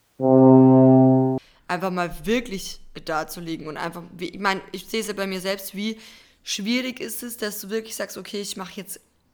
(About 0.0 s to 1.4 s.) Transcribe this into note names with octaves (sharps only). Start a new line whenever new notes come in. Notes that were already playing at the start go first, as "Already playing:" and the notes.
C3